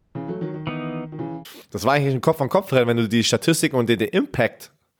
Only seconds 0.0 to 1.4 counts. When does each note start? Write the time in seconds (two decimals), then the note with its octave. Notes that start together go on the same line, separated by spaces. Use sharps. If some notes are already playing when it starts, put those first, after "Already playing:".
0.15 C#3 E3
0.28 F#3 A3
0.41 D#3 F#3
0.54 D#3
0.67 E3 B3 D#4
1.12 D#3
1.19 C#3 E3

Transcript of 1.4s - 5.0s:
das war eigentlich ein Kopf-an-Kopf-Rennen, wenn du die Statistiken und den, den Impact